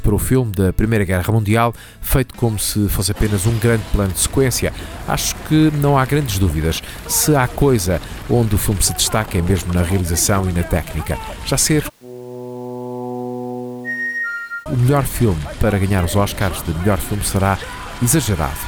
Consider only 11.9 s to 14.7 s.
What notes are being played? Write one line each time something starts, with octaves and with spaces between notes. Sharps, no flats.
B2
A#6
F6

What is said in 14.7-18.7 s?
o melhor filme para ganhar os Oscars de melhor filme será exagerado,